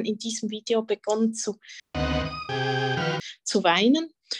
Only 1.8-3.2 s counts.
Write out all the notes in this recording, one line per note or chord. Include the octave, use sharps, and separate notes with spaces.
D2 D#3 B3 C4 D#5 F#5
D#6
C3 G4 G#4 G5
D#3 F3 F#4 B4 G5 F6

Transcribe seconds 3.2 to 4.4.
zu weinen.